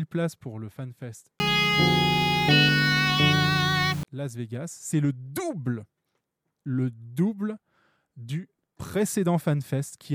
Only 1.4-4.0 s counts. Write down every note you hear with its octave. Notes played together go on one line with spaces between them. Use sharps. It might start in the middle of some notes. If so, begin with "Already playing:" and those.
Already playing: D3 F3 G#3 G#4
F2 D3 F3 B3 F#4
D3 G#3 B3 F#4
F#2 D3 F3